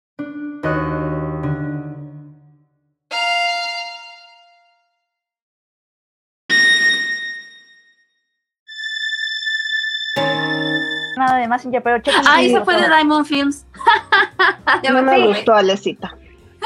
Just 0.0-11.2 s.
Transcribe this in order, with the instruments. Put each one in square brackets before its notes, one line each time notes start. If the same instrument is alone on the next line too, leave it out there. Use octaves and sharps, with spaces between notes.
[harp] D4
D#2 F#4 C#5 D#5 F#6
D3
[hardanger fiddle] F5 A#5
[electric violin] A#6
[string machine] A6
[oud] D#3 C4 C#4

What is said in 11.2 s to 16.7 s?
nada de Messenger, pero. Ah, Sí, esa fue de. Diamond Films. ya no me me gustó, Alecita.